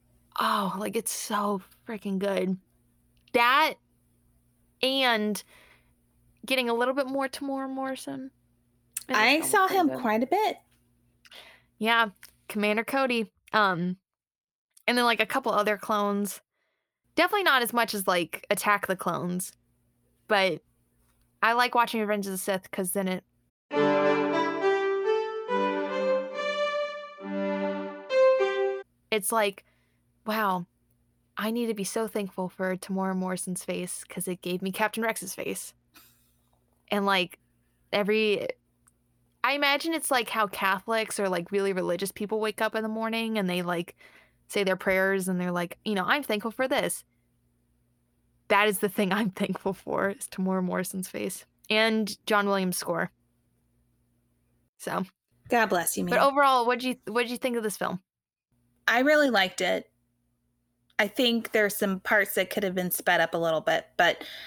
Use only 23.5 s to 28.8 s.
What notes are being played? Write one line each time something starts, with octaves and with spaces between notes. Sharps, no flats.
D3 G3 D4 A4
D4
E4
G4
A4
G3 D4 B4
C5
D5
G3 D4
C5
G4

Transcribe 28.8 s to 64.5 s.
it's like, wow, I need to be so thankful for Temuera Morrison's face because it gave me Captain Rex's face, and like every. I imagine it's like how Catholics or like really religious people wake up in the morning and they like say their prayers and they're like, you know, I'm thankful for this. That is the thing I'm thankful for is Temuera Morrison's face and John Williams' score. So, God bless you, man. but overall, what would you what did you think of this film? I really liked it. I think there's some parts that could have been sped up a little bit, but